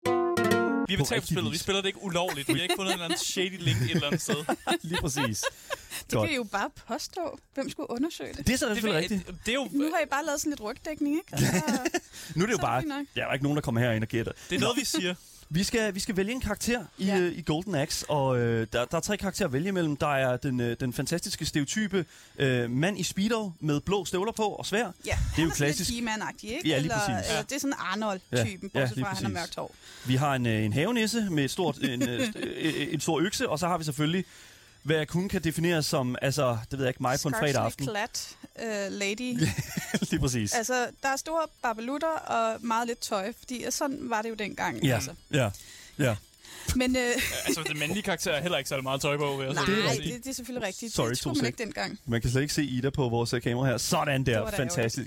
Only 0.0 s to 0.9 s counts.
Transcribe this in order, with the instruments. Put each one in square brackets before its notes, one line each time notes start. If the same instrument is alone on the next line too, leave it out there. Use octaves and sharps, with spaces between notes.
[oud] B3 [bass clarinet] F4
[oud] A#3 [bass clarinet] F4
[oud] A3
A#3
[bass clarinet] C#4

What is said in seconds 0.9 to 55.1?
Vi betaler for spillet. Vi vis. spiller det ikke ulovligt. Vi har ikke fundet en eller anden shady link et eller andet sted. Lige præcis. Det kan I jo bare påstå. Hvem skulle undersøge det? Det er så Det, selvfølgelig rigtigt. det, er jo Nu har I bare lavet sådan lidt rygdækning, ikke? Altså, Nu er det jo bare... Der er ikke nogen, der kommer herind og gætter. det er noget, vi siger. Vi skal, vi skal vælge en karakter i, Ja. ja. i Golden Axe, og øh, der, der er tre karakterer at vælge imellem. Der er den, øh, den fantastiske stereotype øh, mand i speedo med blå støvler på og svær. ja, Det er jo han sådan klassisk. Lidt ikke? Ja, lige eller, præcis. Eller, Ja. det er sådan Arnold-typen, Ja, ja, ja, bortset lige fra, at han har præcis. mørkt hår. Vi har en, øh, en havenisse med et stort, en, øh, øh, en stor økse, og så har vi selvfølgelig, hvad jeg kun kan definere som, altså, det ved jeg ikke, mig på en fredag aften. Clad uh, lady. Lige præcis. Altså, der er store babelutter og meget lidt tøj, fordi sådan var det jo dengang. Ja, Altså. ja, ja. Men øh, Altså, den mandlige karakter er heller ikke så meget tøj på, vil jeg så nej, det, det, det er selvfølgelig rigtigt. Sorry, det skulle man ikke dengang. Man kan slet ikke se Ida på vores øh, kamera her. Sådan der, fantastisk.